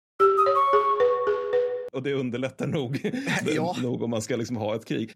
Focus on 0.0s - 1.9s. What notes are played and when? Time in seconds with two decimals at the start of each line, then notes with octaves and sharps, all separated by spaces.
0.20 G4 E6
0.38 D#6
0.46 C#5
0.55 C#6
0.73 G#4
1.00 B4
1.27 G#4
1.53 B4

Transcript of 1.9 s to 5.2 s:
och det underlättar nog, Ja. nog om man ska liksom ha ett krig.